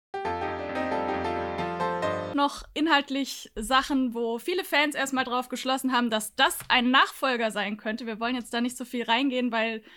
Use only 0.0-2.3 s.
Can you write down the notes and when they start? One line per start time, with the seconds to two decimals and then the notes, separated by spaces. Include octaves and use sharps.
0.14 G4
0.25 F2 F4 A4
0.41 D#4 G4
0.47 F2
0.59 D4
0.69 F2
0.75 C4 D#4
0.91 G3 F4 A4
1.08 D#4 G4
1.14 F2
1.24 F4 A4
1.36 G3
1.58 F3 F4 A4
1.80 F3 A4 C5
2.02 G2 C5 D#5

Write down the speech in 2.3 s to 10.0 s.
noch inhaltlich Sachen, wo viele Fans erstmal drauf geschlossen haben, dass das ein Nachfolger sein könnte. Wir wollen jetzt da nicht so viel reingehen, weil